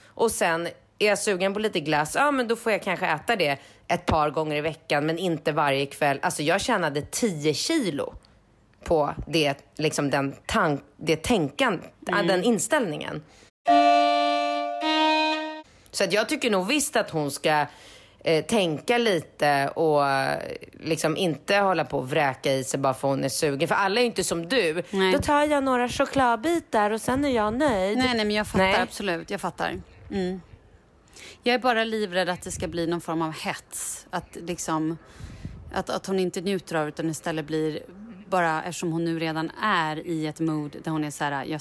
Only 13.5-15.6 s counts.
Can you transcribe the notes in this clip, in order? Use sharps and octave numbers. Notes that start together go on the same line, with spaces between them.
D4 F5
D#4